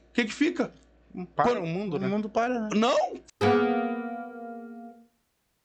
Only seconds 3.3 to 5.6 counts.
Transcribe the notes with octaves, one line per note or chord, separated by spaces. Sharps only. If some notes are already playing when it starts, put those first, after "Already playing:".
A#3 B3 G#4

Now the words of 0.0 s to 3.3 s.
O que que fica? Para Quando- o mundo, O né? mundo para, né? Não,